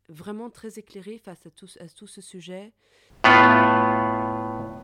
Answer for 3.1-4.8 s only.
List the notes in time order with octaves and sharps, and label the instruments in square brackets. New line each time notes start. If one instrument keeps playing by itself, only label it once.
[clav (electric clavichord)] A2 B3 F4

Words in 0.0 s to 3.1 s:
vraiment très éclairée face à tout, ce sujet,